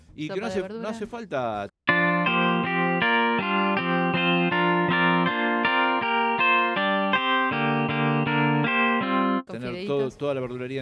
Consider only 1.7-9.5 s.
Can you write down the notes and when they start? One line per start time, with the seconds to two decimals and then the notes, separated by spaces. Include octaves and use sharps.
1.89 F3 D4 F4 D5
2.26 F3 A#3 G4 C5
2.64 F3 C4 G4
3.02 A#3 F4 A#4 D5
3.39 G3 D4 F4
3.77 F3 C4 G4
4.14 F3 C4 F4 C5
4.51 F3 D4 F4 A#4
4.88 F3 C4 F4 A#4 D5
5.26 A#3 D4 F4 C5
5.65 C4 F4 A#4 D5
6.01 A#3 G4 A#4
6.39 A#3 F4 C5
6.76 G3 D4 G4 D5
7.13 C4 G4 C5
7.51 D3 A#3 G4
7.89 D3 A#3 G4
8.26 D3 A#3 D4 A#4
8.64 A#3 G4 C5
9.01 G3 C4 F4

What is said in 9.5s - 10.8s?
tener todo- toda la verdulería